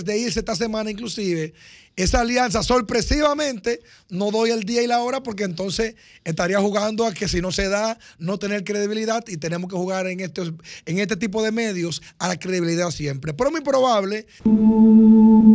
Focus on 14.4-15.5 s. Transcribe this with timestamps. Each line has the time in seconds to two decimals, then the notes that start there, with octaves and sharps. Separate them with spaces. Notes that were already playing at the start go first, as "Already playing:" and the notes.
14.46 A3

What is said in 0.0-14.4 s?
de irse esta semana inclusive, esa alianza sorpresivamente, no doy el día y la hora porque entonces estaría jugando a que si no se da, no tener credibilidad y tenemos que jugar en, estos, en este tipo de medios a la credibilidad siempre. Pero muy probable